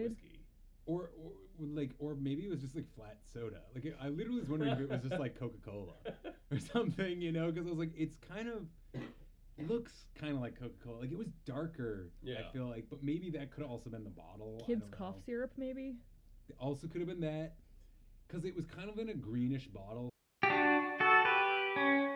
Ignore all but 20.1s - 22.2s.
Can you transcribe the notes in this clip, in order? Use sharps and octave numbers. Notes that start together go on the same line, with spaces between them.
G4
D4 F#4
F#4 A4
G4 B4
C#4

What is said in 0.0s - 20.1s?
whiskey. Or, or like, or maybe it was just like flat soda. Like, I literally was wondering if it was just like Coca Cola or something, you know? Because I was like, it's kind of it looks kind of like Coca Cola. Like it was darker. Yeah. I feel like, but maybe that could have also been the bottle. I Kids cough know. syrup, maybe. It also could have been that because it was kind of in a greenish bottle.